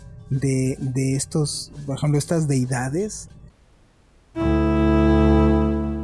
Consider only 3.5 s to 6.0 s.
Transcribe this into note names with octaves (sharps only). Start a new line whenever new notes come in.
D2 E4